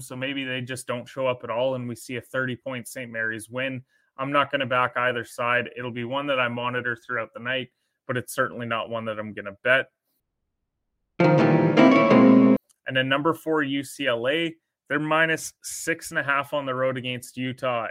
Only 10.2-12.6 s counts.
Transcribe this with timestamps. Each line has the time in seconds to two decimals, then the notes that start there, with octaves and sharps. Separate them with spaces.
11.20 D#3 F3
11.38 A#2 D#3 E3 G3
11.77 A#3 C4 D#4 E4
11.91 E4 C#5
12.10 B2 G#3 A#3 C4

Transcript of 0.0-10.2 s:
So maybe they just don't show up at all and we see a 30 point St. Mary's win. I'm not going to back either side. It'll be one that I monitor throughout the night, but it's certainly not one that I'm going to bet.